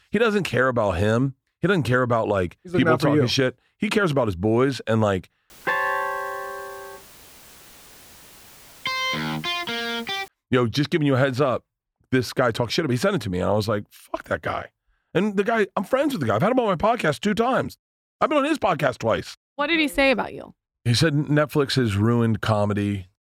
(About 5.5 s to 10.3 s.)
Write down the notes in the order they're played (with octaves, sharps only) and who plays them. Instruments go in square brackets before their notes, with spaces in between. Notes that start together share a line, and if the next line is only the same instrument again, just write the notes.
[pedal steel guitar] G4 C5 C#5 A5
[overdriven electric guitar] C5
D#2
F4
A#3
G4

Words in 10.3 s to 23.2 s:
yo, just giving you a heads up. This guy talks shit. But he sent it to me, and I was like, fuck that guy. And the guy, I'm friends with the guy. I've had him on my podcast two times. I've been on his podcast twice. What did he say about you? He said Netflix has ruined comedy.